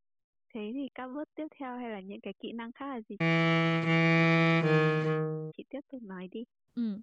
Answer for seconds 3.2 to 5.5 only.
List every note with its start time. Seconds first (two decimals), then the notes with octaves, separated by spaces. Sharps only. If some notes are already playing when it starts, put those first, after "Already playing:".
Already playing: E3
3.87 E3
4.65 D#3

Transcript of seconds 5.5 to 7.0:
Chị tiếp tục nói đi. Ừ.